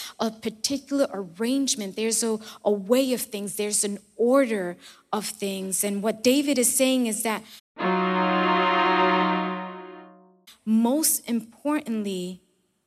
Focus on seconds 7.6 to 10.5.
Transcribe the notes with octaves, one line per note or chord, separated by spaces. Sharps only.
F#3 D#4 F4